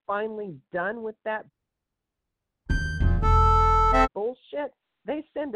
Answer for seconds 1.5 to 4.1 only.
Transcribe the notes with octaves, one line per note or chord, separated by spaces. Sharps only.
D#2 G6
D1 E2 A#2
E1 A4
C4 A4 E5